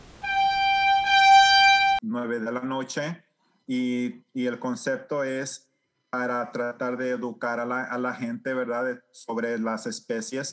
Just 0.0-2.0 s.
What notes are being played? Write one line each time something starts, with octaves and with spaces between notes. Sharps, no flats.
G5
G5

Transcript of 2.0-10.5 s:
9 de la noche. Y, y el concepto es para tratar de educar a la, a la gente, ¿verdad?, sobre las especies